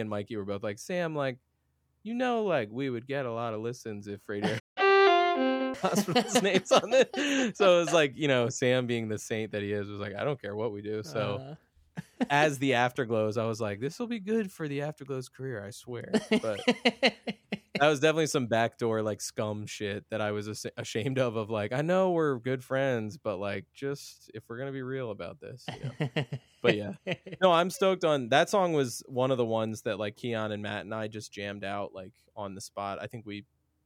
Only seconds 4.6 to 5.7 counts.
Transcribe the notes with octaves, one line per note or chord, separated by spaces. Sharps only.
G4
F4
C4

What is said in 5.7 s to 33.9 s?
Hospital's names on it. So it was like you know Sam being the saint that he is was like I don't care what we do. So Uh, as the afterglows, I was like this will be good for the afterglows career, I swear. But that was definitely some backdoor like scum shit that I was as- ashamed of. Of like, I know we're good friends, but like, just if we're gonna be real about this, you know? But yeah. no, I'm stoked on that song. Was one of the ones that like Keon and Matt and I just jammed out like on the spot. I think we